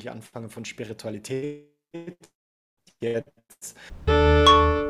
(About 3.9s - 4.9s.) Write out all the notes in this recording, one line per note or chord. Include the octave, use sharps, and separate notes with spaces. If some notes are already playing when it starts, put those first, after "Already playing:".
D#2 D4 A4
C#6